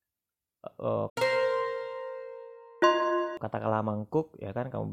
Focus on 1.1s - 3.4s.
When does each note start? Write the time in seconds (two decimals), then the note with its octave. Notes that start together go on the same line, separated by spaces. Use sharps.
1.17 A#4 C5
2.82 F4 D#5 C6